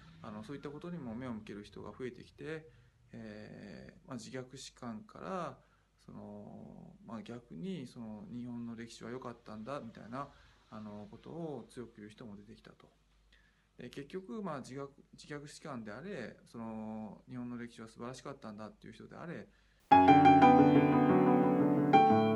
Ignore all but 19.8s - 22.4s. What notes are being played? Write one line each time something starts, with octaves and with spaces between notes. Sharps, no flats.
F#2 G#5
D3 G5
F#2 G5
B3 G5
D3
D3
B3
F#3
B3
B3
D3
D3
A3 G5
A2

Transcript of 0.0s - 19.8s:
あのそういったことにも目を向ける人が増えてきて、えーまあ、自虐史観からその、まあ、逆にその日本の歴史は良かったんだみたいなあのことを強く言う人も出てきたと。で結局、まあ、自虐自虐史観であれその日本の歴史は素晴らしかったんだっていう人であれ、